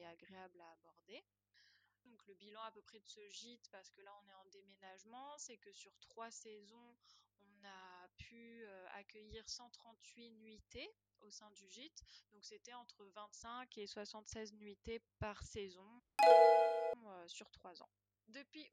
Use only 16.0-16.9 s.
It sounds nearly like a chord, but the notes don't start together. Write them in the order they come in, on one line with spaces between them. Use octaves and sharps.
G#5 E5 B4 A#4